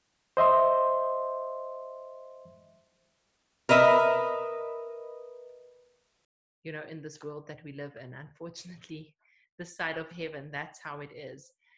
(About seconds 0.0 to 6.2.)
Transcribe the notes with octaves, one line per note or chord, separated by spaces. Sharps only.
C5 D#5 E5 C6
A#4 B4 D#5 E5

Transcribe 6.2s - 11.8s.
you know, in this world that we live in. Unfortunately, the side of heaven, that's how it is.